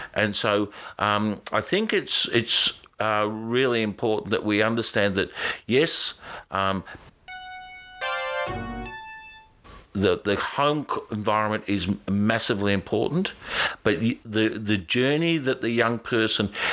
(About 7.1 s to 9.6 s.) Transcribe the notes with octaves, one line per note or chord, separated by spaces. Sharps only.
F#5
C5 D5 F5 G5 A5 C6
G1 A#2 F#4
A5